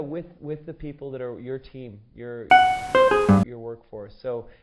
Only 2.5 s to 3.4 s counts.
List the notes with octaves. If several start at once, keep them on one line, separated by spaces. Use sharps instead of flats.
F#5
C5
G#4
G2